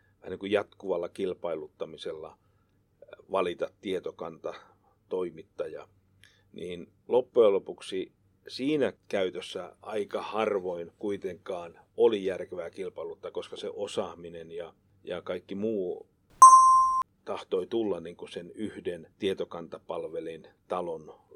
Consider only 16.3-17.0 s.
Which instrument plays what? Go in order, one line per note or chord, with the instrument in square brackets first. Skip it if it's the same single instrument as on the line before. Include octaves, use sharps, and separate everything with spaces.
[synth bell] C6